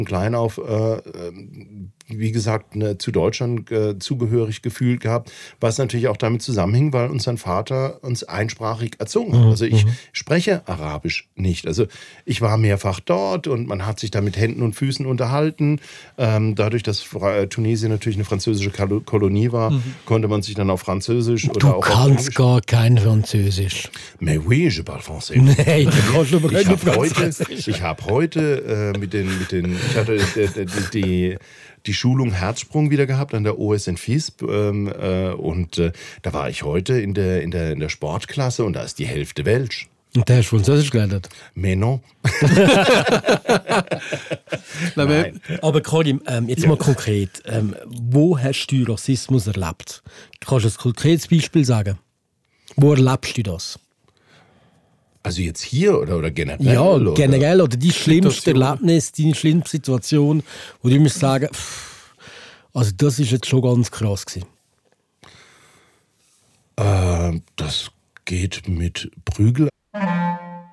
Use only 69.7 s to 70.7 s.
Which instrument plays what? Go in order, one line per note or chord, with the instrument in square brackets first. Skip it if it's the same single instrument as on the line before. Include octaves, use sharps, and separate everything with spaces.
[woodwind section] G#3
G3
F3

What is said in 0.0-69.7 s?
klein auf, äh, wie gesagt, ne, zu Deutschland äh, zugehörig gefühlt gehabt, was natürlich auch damit zusammenhing, weil uns sein Vater uns einsprachig erzogen hat. Also ich spreche Arabisch nicht. Also ich war mehrfach dort und man hat sich da mit Händen und Füßen unterhalten. Ähm, dadurch, dass Fra- äh, Tunesien natürlich eine französische Kolonie war, konnte man sich dann auf Französisch oder Du auch auf kannst Englisch. gar kein Französisch. Mais oui, je parle français. Du kannst aber Ich habe heute, ich hab heute äh, mit den, mit den, ich hatte die, die, die, Schulung Herzsprung wieder gehabt an der OSN FISP ähm, äh, und äh, da war ich heute in der, in, der, in der Sportklasse und da ist die Hälfte Welsch. Und der hast Französisch gelernt. Mais non. Nein. Aber Karim, ähm, jetzt mal konkret. Ähm, wo hast du Rassismus erlebt? Kannst du ein konkretes Beispiel sagen? Wo erlebst du das? Also jetzt hier oder, oder generell? Ja, oder? generell. Oder die schlimmste Situation. Erlebnis, deine schlimmste Situation, wo du musst sagen, pff, also das ist jetzt schon ganz krass gewesen. Äh, das geht mit Prügel